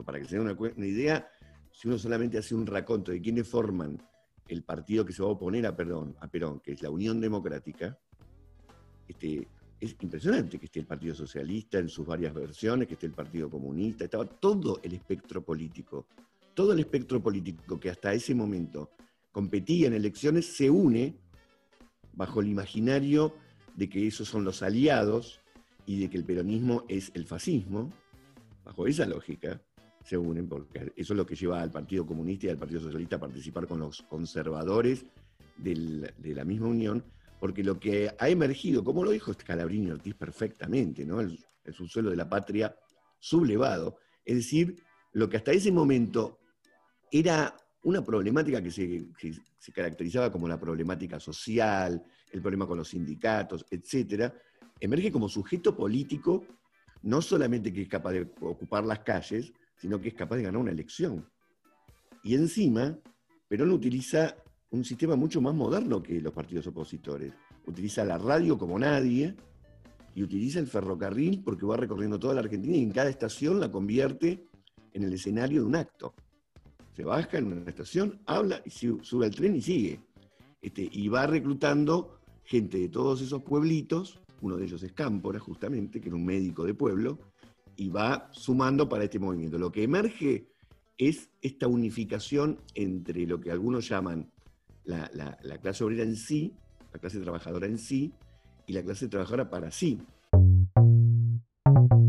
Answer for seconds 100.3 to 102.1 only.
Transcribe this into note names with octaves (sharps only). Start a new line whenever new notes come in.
F#2
A#2
C#3
B2
A#2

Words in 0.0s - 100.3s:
Para que se den una, idea, si uno solamente hace un raconto de quiénes forman el partido que se va a oponer a, a Perón, que es la Unión Democrática, este, es impresionante que esté el Partido Socialista en sus varias versiones, que esté el Partido Comunista, estaba todo el espectro político, todo el espectro político que hasta ese momento competía en elecciones se une bajo el imaginario de que esos son los aliados y de que el peronismo es el fascismo, bajo esa lógica se unen, porque eso es lo que lleva al Partido Comunista y al Partido Socialista a participar con los conservadores de la misma unión, porque lo que ha emergido, como lo dijo Scalabrini Ortiz perfectamente, ¿no? el, el subsuelo de la patria sublevado, es decir, lo que hasta ese momento era una problemática que se, caracterizaba como la problemática social, el problema con los sindicatos, etcétera, emerge como sujeto político, no solamente que es capaz de ocupar las calles, sino que es capaz de ganar una elección. Y encima, Perón utiliza un sistema mucho más moderno que los partidos opositores. Utiliza la radio como nadie y utiliza el ferrocarril porque va recorriendo toda la Argentina y en cada estación la convierte en el escenario de un acto se baja en una estación, habla y sube al tren y sigue. Este, y va reclutando gente de todos esos pueblitos, uno de ellos es Cámpora, justamente, que era un médico de pueblo, y va sumando para este movimiento. Lo que emerge es esta unificación entre lo que algunos llaman la, la clase obrera en sí, la clase trabajadora en sí, y la clase trabajadora para sí,